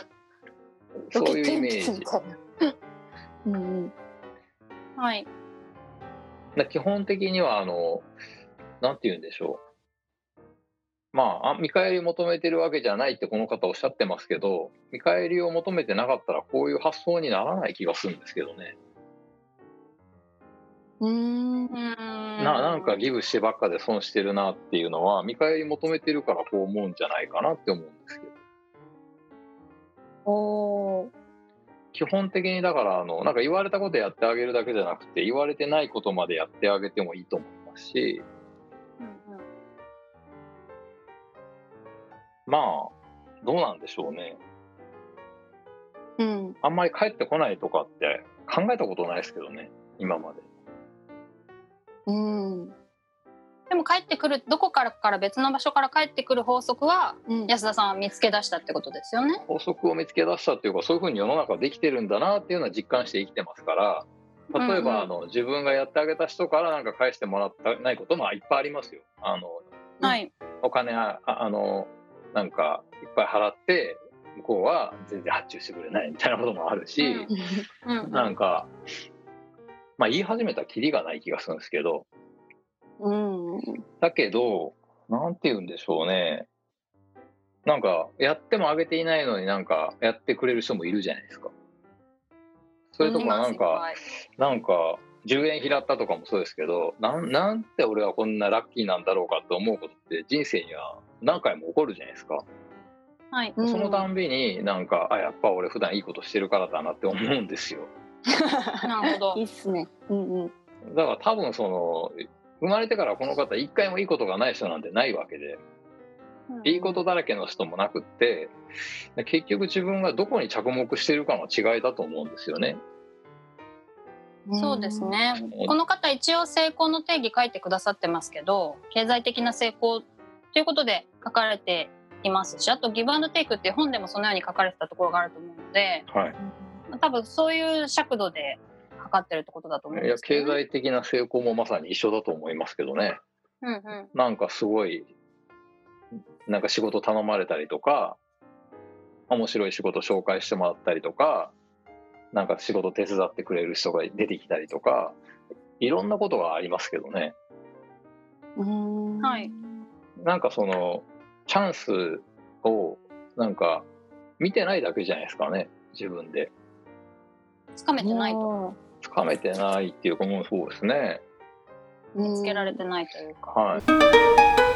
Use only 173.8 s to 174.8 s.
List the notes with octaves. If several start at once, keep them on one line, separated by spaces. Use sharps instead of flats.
D#4
D5
A#4
G#5
B4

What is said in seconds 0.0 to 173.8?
そういうイメージ。うんうんはい。だ基本的にはあの、なんて言うんでしょう。まあ、あ見返り求めてるわけじゃないってこの方おっしゃってますけど、見返りを求めてなかったらこういう発想にならない気がするんですけどね。うんななんかギブしてばっかで損してるなっていうのは、見返り求めてるからこう思うんじゃないかなって思うんですけど。おー基本的にだからあの、なんか言われたことやってあげるだけじゃなくて、言われてないことまでやってあげてもいいと思いますし、まあ、どうなんでしょうね。うんあんまり帰ってこないとかって考えたことないですけどね、今まで。うんでも帰ってくるどこからから別の場所から帰ってくる法則はうん安田さんは見つけ出したってことですよね。法則を見つけ出したっていうか、そういうふうに世の中できてるんだなっていうのは実感して生きてますから、例えば、うんうんあの自分がやってあげた人からなんか返してもらってないこともいっぱいありますよ。あのはい。お金あああのなんかいっぱい払って向こうは全然発注してくれないみたいなこともあるし、うん。うんなんか、まあ言い始めたらキリがない気がするんですけど、うん。だけど、なんて言うんでしょうね。なんか、やってもあげていないのになんか、やってくれる人もいるじゃないですか。それとかなんか、なんか、10円拾ったとかもそうですけど、なん、なんて俺はこんなラッキーなんだろうかって思うことって人生には何回も起こるじゃないですか。はい。うんそのたんびになんか、あ、やっぱ俺普段いいことしてるからだなって思うんですよ。なるほどいい。っすねうんうんだから多分その、生まれてからこの方一回もいいことがない人なんてないわけで、いいことだらけの人もなくって、結局自分がどこに着目してるかの違いだと思うんですよね。そうですね。この方一応成功の定義書いてくださってますけど、経済的な成功ということで書かれていますし、あとギブアンドテイクっていう本でもそのように書かれてたところがあると思うので、はい。多分そういう尺度で測ってるってことだと思うんいや、ですけど、ね。経済的な成功もまさに一緒だと思いますけどね。うんうん。なんかすごい、なんか仕事頼まれたりとか、面白い仕事紹介してもらったりとか、なんか仕事手伝ってくれる人が出てきたりとか、いろんなことがありますけどね。うんはいなんかその、チャンスを、なんか、見てないだけじゃないですかね、自分で。つかめてないと。つかめてないっていうか、もうそうですね。見つけられてないというか。はい。